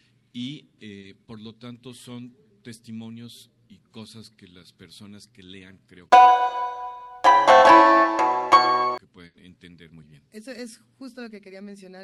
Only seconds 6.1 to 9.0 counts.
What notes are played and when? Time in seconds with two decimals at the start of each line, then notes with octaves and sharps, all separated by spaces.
6.12 B4 F#5
7.24 C#3 G5 B5
7.48 A3 C4 F#5
7.65 A3 C#4 E4
8.19 B2
8.52 B2 C#6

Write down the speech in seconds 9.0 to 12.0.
que pueden entender muy bien. Eso es justo lo que quería mencionar.